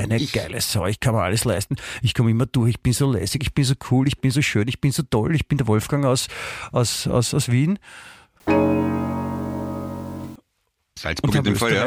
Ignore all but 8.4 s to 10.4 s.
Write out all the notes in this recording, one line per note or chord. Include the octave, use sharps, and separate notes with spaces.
F#1 D#4 G#4 C#5 D#7